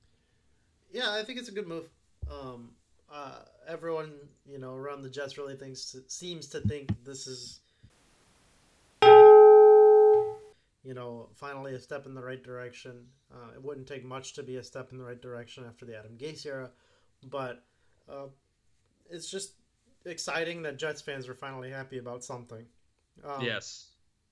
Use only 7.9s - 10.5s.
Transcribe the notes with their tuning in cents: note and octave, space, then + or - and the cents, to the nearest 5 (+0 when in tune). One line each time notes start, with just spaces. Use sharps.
G#4 +45 G5 +0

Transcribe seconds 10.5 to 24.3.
you know, finally a step in the right direction. Uh, it wouldn't take much to be a step in the right direction after the Adam Gase era, but uh, it's just exciting that Jets fans are finally happy about something. Um, yes.